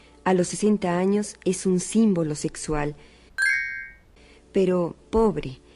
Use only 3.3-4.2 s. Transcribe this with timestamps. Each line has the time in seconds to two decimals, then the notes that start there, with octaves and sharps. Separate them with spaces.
3.38 G6
3.42 G#6
3.46 C7
3.49 C#7
3.53 A#6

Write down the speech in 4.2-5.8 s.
pero pobre,